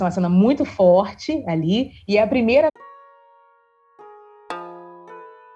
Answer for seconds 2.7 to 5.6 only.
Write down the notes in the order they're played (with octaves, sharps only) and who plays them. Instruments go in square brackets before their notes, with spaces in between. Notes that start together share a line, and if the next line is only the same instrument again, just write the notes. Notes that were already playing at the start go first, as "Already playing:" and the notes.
[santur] A#4 C#5
G#4 A#4
[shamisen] F3 [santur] D#5 G#5 B5
[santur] A4 B4